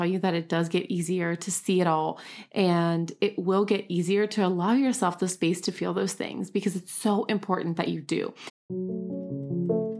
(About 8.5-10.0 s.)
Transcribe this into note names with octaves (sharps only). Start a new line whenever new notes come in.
F#3
A3
C#4
C#3
F3
A3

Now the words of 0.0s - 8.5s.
you that it does get easier to see it all. And it will get easier to allow yourself the space to feel those things because it's so important that you do.